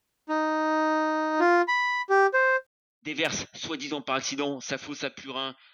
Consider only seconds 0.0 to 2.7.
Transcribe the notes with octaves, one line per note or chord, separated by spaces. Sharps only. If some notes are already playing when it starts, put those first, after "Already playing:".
D#4
F4
B5
G4
C5